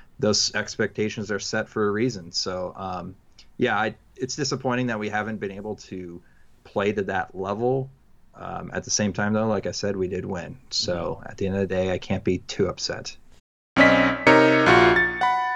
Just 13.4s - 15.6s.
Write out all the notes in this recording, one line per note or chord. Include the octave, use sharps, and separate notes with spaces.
B1 C4 C#4 D5 D#5 B6
C3 D#4 A#4 C#5 C#7
A#1 F4 F#4 C#7
A6
F#5 B5